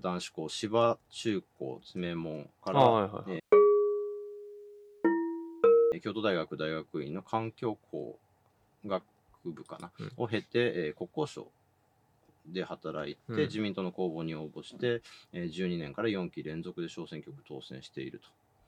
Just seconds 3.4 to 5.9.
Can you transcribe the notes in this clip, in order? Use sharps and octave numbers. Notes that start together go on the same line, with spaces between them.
G#4
E4
A#4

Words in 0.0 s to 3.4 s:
男子校、芝中高詰門から、あはいはいはい。